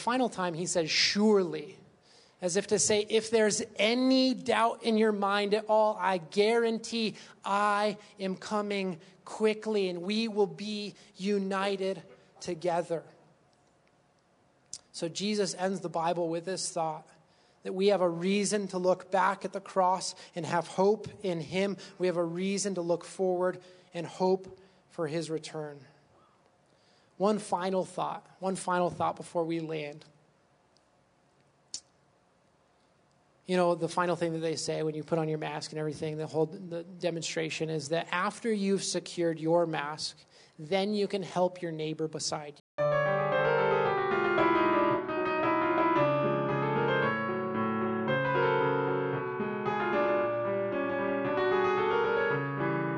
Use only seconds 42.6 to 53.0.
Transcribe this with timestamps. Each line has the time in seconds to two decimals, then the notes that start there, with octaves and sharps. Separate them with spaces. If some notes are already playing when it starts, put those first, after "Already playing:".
42.78 D3 D5
42.92 C#5
43.05 G3 G4
43.18 G#4
43.32 D3 C5
43.39 A4
43.45 A#4
43.58 G3 A4
43.71 G#4
43.85 B2 G4
43.97 F#4
44.11 G#3 F4
44.24 F4
44.37 B2 E4
44.55 D#4
44.64 G#3
44.73 D4
44.90 B2
45.09 D#4
45.17 F#3
45.25 D#4
45.38 D#4
45.43 B2 E4
45.61 F4
45.70 F#3
45.78 E4
45.96 C#3 D4
46.23 F3 G#3
46.49 C#3 G#4
46.62 A4
46.75 F3 G#3 A#4
46.88 C5
47.02 A2 C#5
47.28 F#3
47.54 A2
47.81 F#3
48.07 C#3 C5
48.25 B4
48.34 F#3 A#4
48.43 A4
48.60 C#3
48.87 F#3
49.13 B2
49.40 G#3
49.66 B2 G#4
49.80 F4
49.93 G#3 D4
50.06 D4
50.19 A#2
50.45 G3
50.71 A#2 C#4
50.89 C#4
50.99 G3
51.07 C#4
51.25 B2 D4
51.37 F#4
51.51 G3 G#4
51.64 G#4
51.77 B2 A4
51.90 A#4
52.04 G3 A#4
52.17 C#5
52.30 C#3
52.57 E3 G3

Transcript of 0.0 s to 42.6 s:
final time he says, Surely as if to say, if there's any doubt in your mind at all, I guarantee I am coming quickly and we will be united together. So Jesus ends the Bible with this thought that we have a reason to look back at the cross and have hope in Him. We have a reason to look forward and hope for His return. One final thought, one final thought before we land. you know, the final thing that they say when you put on your mask and everything, the whole the demonstration is that after you've secured your mask, then you can help your neighbor beside